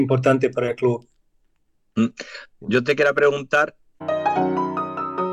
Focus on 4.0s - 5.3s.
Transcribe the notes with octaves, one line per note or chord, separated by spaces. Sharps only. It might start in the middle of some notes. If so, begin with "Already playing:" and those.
Already playing: F#2 D#3
D#5
G#5
F#2 D#3 F#3 F#5
B5
D#6
E6
F#3 D#6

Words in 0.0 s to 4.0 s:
importante para el club. Yo te quería preguntar